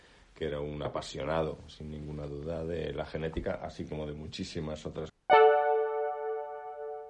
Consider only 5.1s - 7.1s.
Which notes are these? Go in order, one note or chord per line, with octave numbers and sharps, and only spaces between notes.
A4 D5 F#5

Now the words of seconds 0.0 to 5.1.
que era un apasionado, sin ninguna duda, de la genética, así como de muchísimas otras